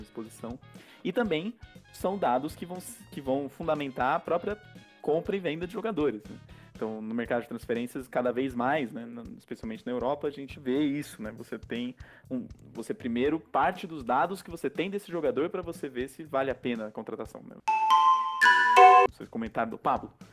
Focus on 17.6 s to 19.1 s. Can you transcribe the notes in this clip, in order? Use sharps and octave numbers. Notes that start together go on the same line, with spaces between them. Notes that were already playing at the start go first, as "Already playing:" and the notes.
A5
C6
B5 F#6 G#6 A6
G4 B4 F#5 C6 E7